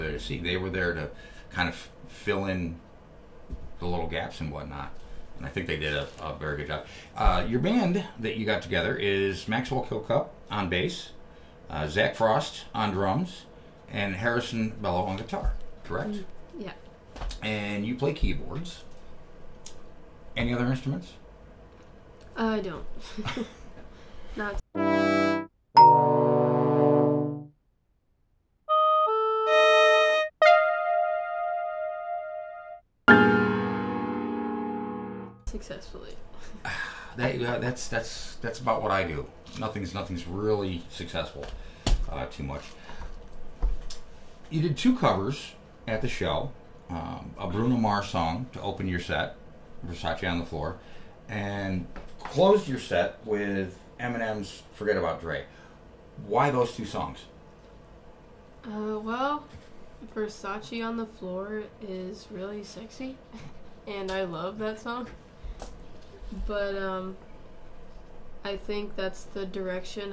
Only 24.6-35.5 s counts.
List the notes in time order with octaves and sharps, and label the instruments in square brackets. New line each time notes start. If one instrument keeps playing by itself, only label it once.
[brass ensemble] G2 E3 E4
[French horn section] B2 D3 [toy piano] A#5
[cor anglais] D#5
A4
[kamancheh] D#5
[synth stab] D#5 F5
[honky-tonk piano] E2 G2 A#2 [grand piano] G#4 [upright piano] F6 G6 A6